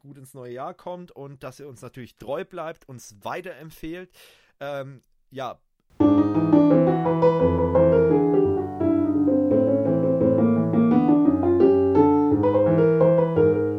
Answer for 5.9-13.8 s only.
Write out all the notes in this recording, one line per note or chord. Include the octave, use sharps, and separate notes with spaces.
G#2 D4
D#4
E3 D#4
D4
E3 C4
F#4
E3 B4
B4
F2 B4
B4
E3 C5
A#4
D3 G#4
G4
G2
F#4
G2 E4
D#4
D3
C4
A2 C4
C#4
E3 C4
C4
A2 C4
A#3
E3
A#3
D3 B3
D4
F#2 D#4
F4
F#2 G4
D3 A4
G#2
B4
C5
E3
A#4
E3 C5
B4
G#2 A#4
A#4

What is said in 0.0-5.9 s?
gut ins neue Jahr kommt und dass ihr uns natürlich treu bleibt, uns weiterempfehlt. Ähm, ja,